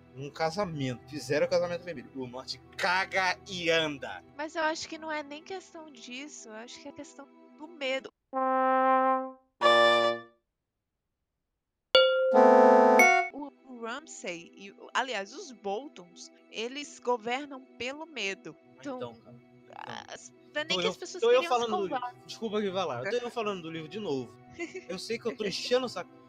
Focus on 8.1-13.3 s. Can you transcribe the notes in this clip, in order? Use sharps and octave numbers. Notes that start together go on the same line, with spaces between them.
C4
A#2 D5
C5
A3 B3 C4
F#4 F5 C#7